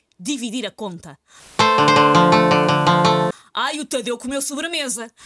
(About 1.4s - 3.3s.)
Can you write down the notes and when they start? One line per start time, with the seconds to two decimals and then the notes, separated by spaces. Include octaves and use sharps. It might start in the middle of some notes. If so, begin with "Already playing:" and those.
1.59 A3 C5
1.78 D3
1.88 C5
1.96 D3
2.15 F3
2.32 A3
2.51 D3
2.68 D3
2.87 F3
3.05 A3